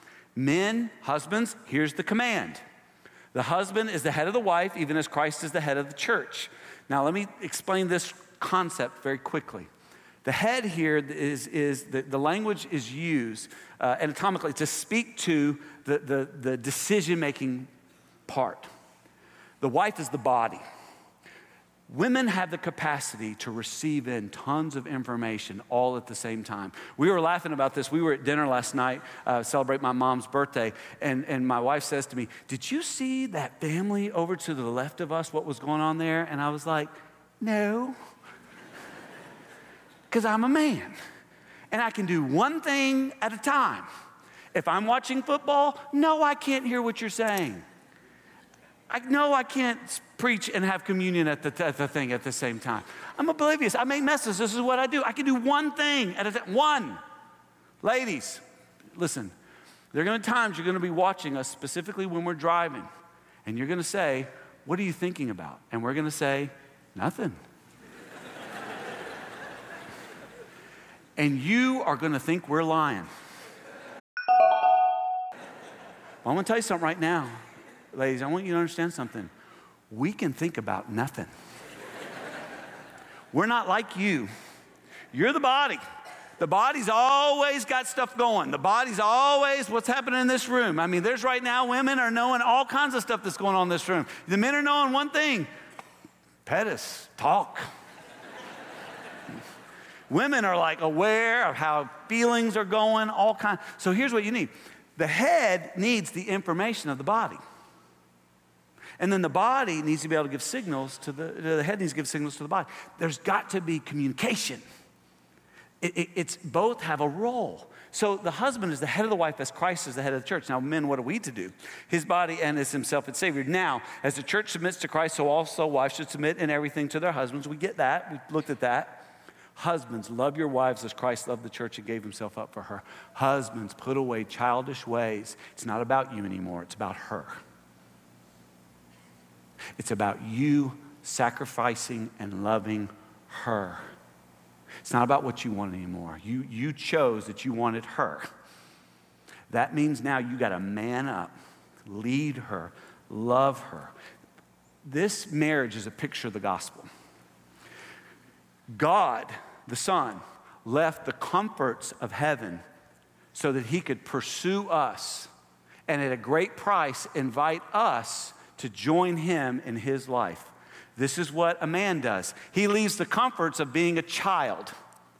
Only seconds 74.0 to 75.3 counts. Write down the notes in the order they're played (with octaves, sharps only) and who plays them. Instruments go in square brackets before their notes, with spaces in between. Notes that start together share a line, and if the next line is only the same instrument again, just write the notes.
[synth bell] F#6
F#5
E5
A5
F#5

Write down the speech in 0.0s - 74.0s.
Men, husbands, here's the command the husband is the head of the wife, even as Christ is the head of the church. Now, let me explain this concept very quickly. The head here is, is the, the language is used uh, anatomically to speak to the, the, the decision making part. The wife is the body. Women have the capacity to receive in tons of information all at the same time. We were laughing about this. We were at dinner last night, uh, celebrate my mom's birthday, and, and my wife says to me, Did you see that family over to the left of us, what was going on there? And I was like, No, because I'm a man, and I can do one thing at a time. If I'm watching football, no, I can't hear what you're saying. I know I can't preach and have communion at the, at the thing at the same time. I'm oblivious. I make messes. This is what I do. I can do one thing at a time. One. Ladies, listen. There are going to be times you're going to be watching us, specifically when we're driving, and you're going to say, What are you thinking about? And we're going to say, Nothing. and you are going to think we're lying.